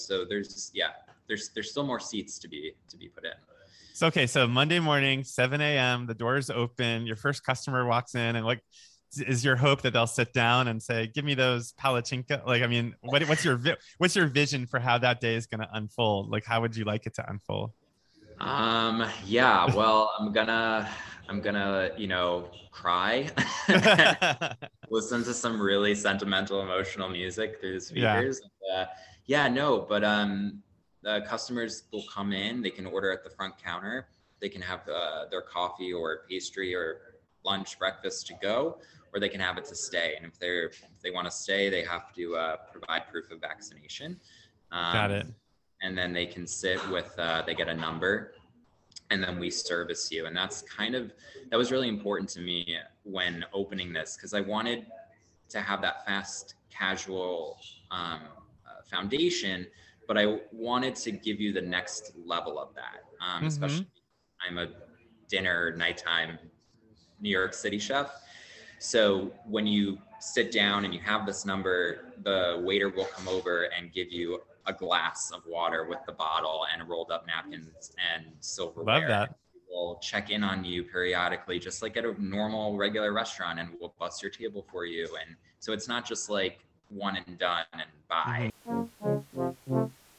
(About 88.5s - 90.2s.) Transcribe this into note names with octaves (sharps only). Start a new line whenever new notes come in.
F#2 C#3 F3 A#3
C#3 F3 G#3
F2 C3 F3
C3 F3 A3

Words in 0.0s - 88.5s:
So there's yeah, there's there's still more seats to be to be put in. So, okay. So, Monday morning, 7 a.m., the doors open. Your first customer walks in, and like, is your hope that they'll sit down and say, "Give me those palachinka"? Like, I mean, what, what's your vi- what's your vision for how that day is going to unfold? Like, how would you like it to unfold? Um. Yeah. Well, I'm gonna I'm gonna you know cry. listen to some really sentimental, emotional music through the Yeah. speakers. Uh, yeah, no, but um, the customers will come in. They can order at the front counter. They can have uh, their coffee or pastry or lunch, breakfast to go, or they can have it to stay. And if they're if they want to stay, they have to uh, provide proof of vaccination. Um, Got it. And then they can sit with. Uh, they get a number, and then we service you. And that's kind of that was really important to me when opening this because I wanted to have that fast casual um, uh, foundation, but I wanted to give you the next level of that. Um, Mhm. Especially, I'm a dinner nighttime New York City chef, so when you sit down and you have this number, the waiter will come over and give you a glass of water with the bottle and rolled up napkins and silverware Love that. We'll check in on you periodically, just like at a normal, regular restaurant, and we'll bust your table for you. And so it's not just like one and done and buy.